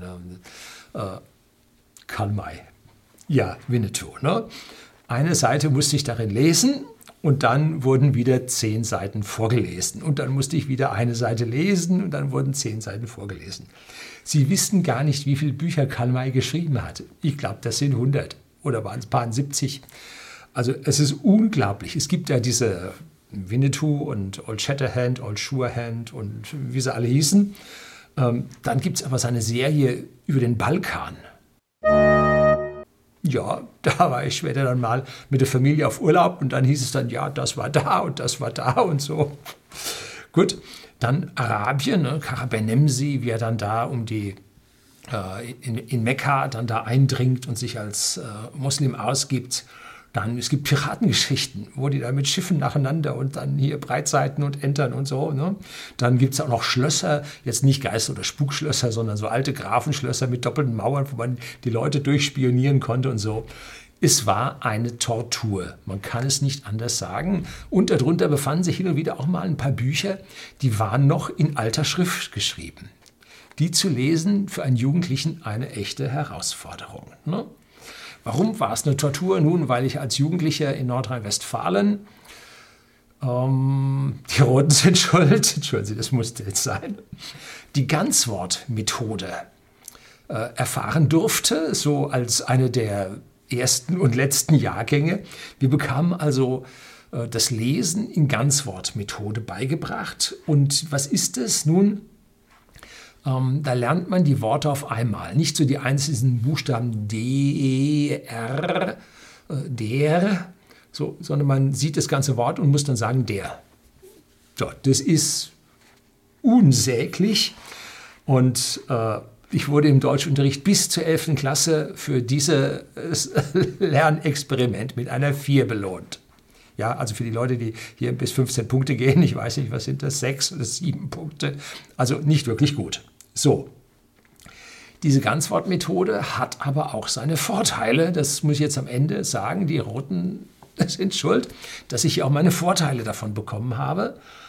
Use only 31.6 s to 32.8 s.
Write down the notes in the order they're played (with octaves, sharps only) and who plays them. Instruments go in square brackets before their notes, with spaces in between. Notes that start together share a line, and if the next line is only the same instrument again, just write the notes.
[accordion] D2 D#5